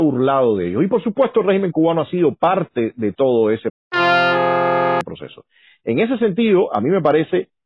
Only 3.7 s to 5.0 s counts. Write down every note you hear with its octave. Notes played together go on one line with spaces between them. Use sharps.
C3 F3 F4
G#4